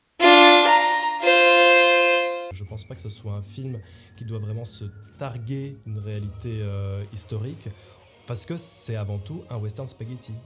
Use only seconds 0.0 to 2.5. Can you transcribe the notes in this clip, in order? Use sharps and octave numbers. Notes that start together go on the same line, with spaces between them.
D4 F4
A#5
F4 C5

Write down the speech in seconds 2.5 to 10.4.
Je pense pas que ce soit un film qui doit vraiment se targuer une réalité euh, historique. Parce que c'est avant tout un western spaghetti.